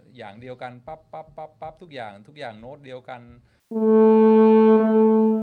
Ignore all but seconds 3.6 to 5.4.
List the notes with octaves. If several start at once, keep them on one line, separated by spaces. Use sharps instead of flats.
A3
A3